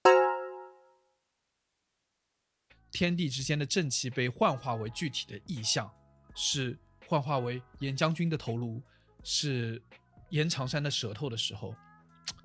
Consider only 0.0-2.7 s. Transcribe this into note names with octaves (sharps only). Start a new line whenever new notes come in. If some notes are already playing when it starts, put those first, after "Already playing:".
F#4 C5 G#5 A#5 E6 F6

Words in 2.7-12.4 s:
天地之间的正气被幻化为具体的意象，是幻化为严将军的头颅，是严长山的舌头的时候，